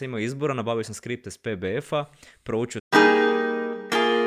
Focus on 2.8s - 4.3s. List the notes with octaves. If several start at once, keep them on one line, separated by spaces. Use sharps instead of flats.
G3 A#3 D#4 G#4
A#3 F4 G#4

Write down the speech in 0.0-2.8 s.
imao izbora, nabavio sam skripte s PBF-a, proučio